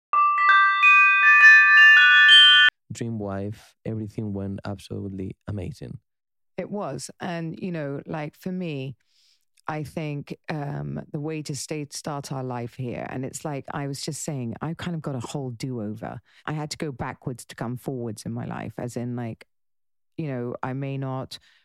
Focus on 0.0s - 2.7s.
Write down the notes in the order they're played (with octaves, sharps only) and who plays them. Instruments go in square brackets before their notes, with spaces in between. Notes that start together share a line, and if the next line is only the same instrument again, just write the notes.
[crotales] D6
B6
G6
D#7
A6
A6
F7
F#6
G7